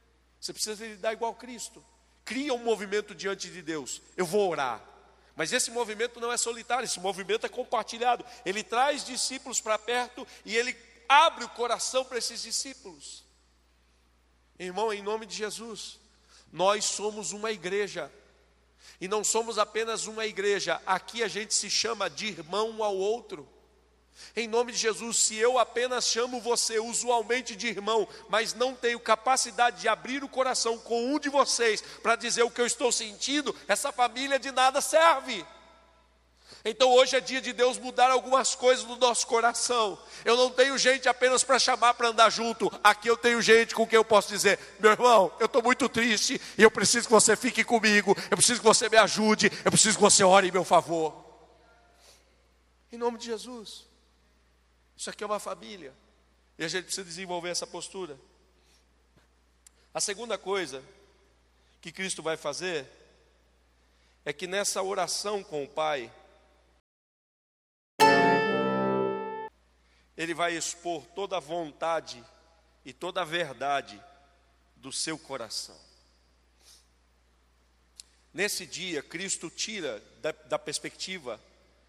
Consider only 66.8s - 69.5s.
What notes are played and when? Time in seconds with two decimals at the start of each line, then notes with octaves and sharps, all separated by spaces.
68.00 A#1 G2 C#3 A4 A5
68.46 C2 G3